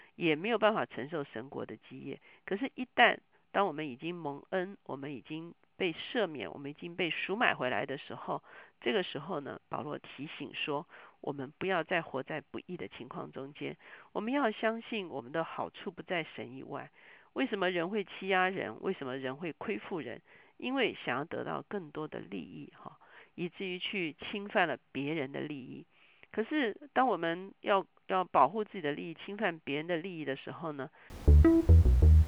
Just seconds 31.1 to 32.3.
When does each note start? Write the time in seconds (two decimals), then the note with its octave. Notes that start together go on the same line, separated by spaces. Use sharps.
31.28 D2
31.45 E4
31.69 E2
31.85 B1
32.02 D#2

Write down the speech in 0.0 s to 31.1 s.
也没有办法承受神国的基业。可是，一旦当我们已经蒙恩，我们已经被赦免，我们已经被赎买回来的时候，这个时候呢，保罗提醒说，我们不要再活在不义的情况中间，我们要相信我们的好处不在神以外。”为什么人会欺压人？为什么人会亏负人？因为想要得到更多的利益，哈，以至于去侵犯了别人的利益。可是，当我们要要保护自己的利益，侵犯别人的利益的时候呢？